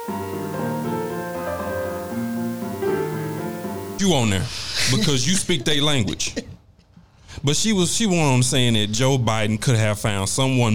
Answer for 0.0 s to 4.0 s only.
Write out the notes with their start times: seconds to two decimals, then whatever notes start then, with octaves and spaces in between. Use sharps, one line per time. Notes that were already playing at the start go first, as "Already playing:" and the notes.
Already playing: A#4
0.08 G2
0.33 D#3
0.54 C5
0.58 A#2 A#4
0.85 F3 A4
1.10 F3 C5
1.35 F2 C5
1.47 D5
1.59 G2 C5
1.85 F3
2.11 A#2
2.36 F3
2.62 G2
2.82 G4
2.87 D#3 A4
3.12 A2
3.38 F3
3.64 G2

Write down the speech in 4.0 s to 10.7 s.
you on there because you speak their language. But she was she went on saying that Joe Biden could have found someone